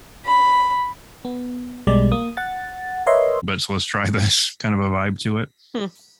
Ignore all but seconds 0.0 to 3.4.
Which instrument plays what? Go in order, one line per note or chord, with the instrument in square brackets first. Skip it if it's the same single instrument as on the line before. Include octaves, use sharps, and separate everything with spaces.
[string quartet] B5
[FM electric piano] B3
B1 B2 G3 G#3 D5
A#3 D#6
F#5 A6
A#4 B4 C#5 D#5 E5 C6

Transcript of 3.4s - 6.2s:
bit. So let's try this kind of a vibe to it. Hmm.